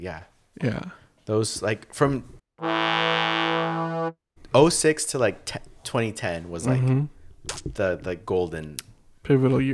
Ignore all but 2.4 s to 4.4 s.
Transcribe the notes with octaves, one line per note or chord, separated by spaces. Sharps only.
A2 E3